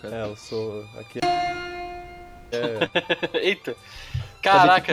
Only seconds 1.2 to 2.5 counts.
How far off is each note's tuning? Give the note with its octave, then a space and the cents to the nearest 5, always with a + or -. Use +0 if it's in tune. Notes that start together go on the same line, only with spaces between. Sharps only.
F4 +20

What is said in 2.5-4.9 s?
é. Eita. Caraca,